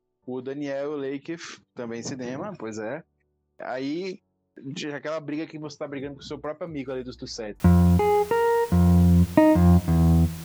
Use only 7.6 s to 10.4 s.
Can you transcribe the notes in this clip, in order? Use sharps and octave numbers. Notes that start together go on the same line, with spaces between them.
F2
G#4
A#4
F2
D#4
F2
E2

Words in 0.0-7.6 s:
O Daniel Lakeith, também cinema, pois é. Aí, aquela briga que você tá brigando com o seu próprio amigo ali do, do set,